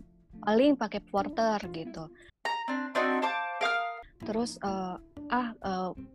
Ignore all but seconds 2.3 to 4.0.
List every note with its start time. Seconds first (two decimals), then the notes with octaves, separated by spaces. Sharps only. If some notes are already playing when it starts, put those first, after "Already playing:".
2.45 A#5
2.68 C4 D4
2.95 C4 D4 D#4 F#4
3.22 C5 F5 A5 D6
3.61 A#4 F5 D#6 F6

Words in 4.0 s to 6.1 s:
terus uh, ah uh,